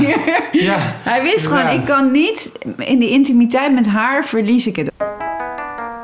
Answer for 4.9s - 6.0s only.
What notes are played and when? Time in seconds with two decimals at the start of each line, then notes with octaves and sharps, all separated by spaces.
5.00 G#3 D#5
5.20 E4 G#5
5.40 B3
5.58 D4
5.78 A#3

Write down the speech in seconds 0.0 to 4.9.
hier. Ja, Hij wist gewoon, ik kan niet in die intimiteit met haar verlies ik het.